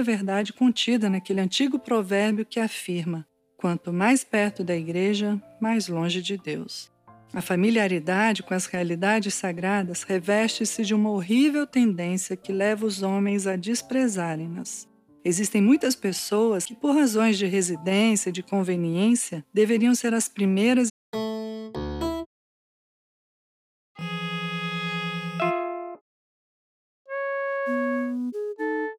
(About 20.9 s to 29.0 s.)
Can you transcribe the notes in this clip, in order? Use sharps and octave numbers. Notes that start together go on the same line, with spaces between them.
A3
D2
E4
E3 F3 G#4
F4 E5
C#5
B3
G#4
D#4 A4